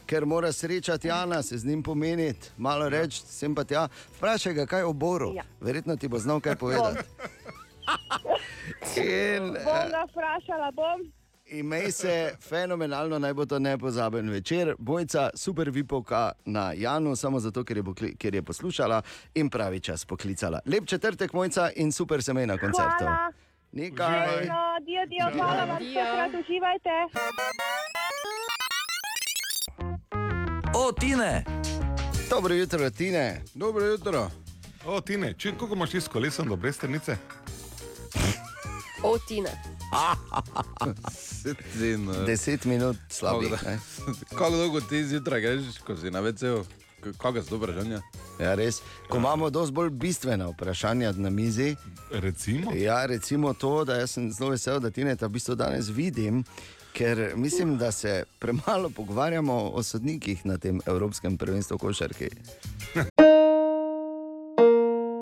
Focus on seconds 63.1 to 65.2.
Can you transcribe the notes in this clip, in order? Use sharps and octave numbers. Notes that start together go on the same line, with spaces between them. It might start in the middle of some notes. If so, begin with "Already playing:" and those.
D#4
A#3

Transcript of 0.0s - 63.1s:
Ker mora srečati Jana, se z njim pomeniti, malo reči, sem pa tja. Vprašaj ga, kaj je o Boru. Ja. Verjetno ti bo znal kaj povedati. In, Bom ga vprašala, bom. Imej se fenomenalno, naj bo to nepozaben večer. Bojca, super vipovka na Janu, samo zato, ker je, pokli, ker je poslušala in pravi čas poklicala. Lep četrtek, mojca in super semej na koncertu. Hvala. Nekaj. Srečno, dio, dio, hvala vam, tokrat uživajte. O, Tine! Dobro jutro, Tine. Dobro jutro. O, Tine, če koliko imaš ti s kolesom do Bresternice? O, Tine. Deset minut slabih. Kako dolgo ti zjutraj greš, ko si na VC-u? Kako je to vprašanje? Ja, res. Ko imamo dosti bolj bistvena vprašanja na mizi. Recimo? Ja, recimo to, da jaz sem zelo vesel, da ti ne ta v bistvu danes vidim. Ker mislim, da se premalo pogovarjamo o sodnikih na tem Evropskem prvenstvu košarki.